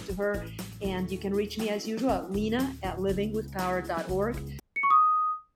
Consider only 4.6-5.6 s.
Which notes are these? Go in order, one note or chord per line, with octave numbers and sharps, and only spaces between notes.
C#7
C#6
D#6